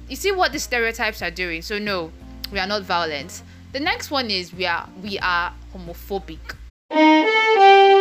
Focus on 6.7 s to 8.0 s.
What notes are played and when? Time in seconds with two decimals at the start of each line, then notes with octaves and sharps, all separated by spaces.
6.92 D#4
7.25 A4
7.58 G4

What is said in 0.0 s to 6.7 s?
You see what the stereotypes are doing. So no, we are not violent. The next one is we are we are homophobic.